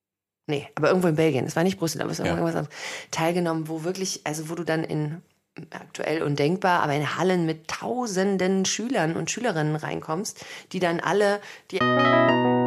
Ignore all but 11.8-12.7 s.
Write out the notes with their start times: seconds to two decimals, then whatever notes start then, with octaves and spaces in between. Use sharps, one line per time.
11.81 B2 D#5
11.97 C#4 D#5
12.05 E5
12.13 E4
12.28 B2 A#5
12.45 B3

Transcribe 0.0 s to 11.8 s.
Nee, aber irgendwo in Belgien. Es war nicht Brüssel, aber es war ja. irgendwas anderes. Teilgenommen, wo wirklich, also wo du dann in aktuell undenkbar, aber in Hallen mit tausenden Schülern und Schülerinnen reinkommst, die dann alle, die